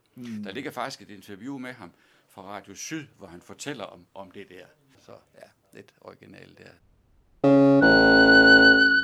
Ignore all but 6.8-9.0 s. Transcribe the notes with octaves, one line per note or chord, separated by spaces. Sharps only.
C#3
A1 F#6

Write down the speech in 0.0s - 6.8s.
Mm. Der ligger faktisk et interview med ham fra Radio Syd, hvor han fortæller om, om det der. Så ja, lidt originalt der.